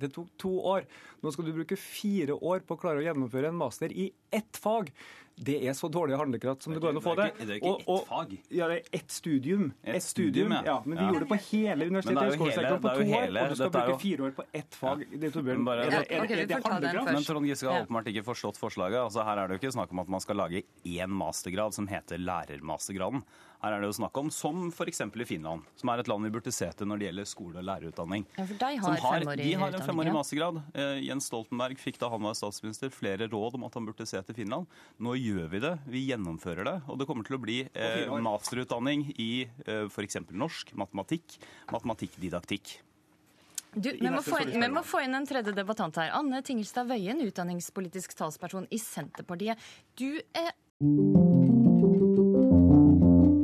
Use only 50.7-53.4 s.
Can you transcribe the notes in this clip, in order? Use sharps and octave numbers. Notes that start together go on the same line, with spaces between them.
D3
G3
F3
C3
A#3
F3
G3
G3
G3
C4
F2
D3
F2
F2
D4